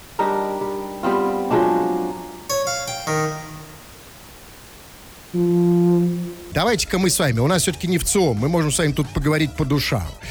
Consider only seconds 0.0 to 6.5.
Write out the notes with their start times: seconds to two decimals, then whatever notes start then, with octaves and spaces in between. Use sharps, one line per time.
0.19 G3 D4 D#4 A#4
0.61 G3
1.03 G3 B3 C4 F4
1.51 F3 F#3 G#3 D4
2.50 C#5
2.67 F5
2.88 G5
3.07 D#3
5.34 F3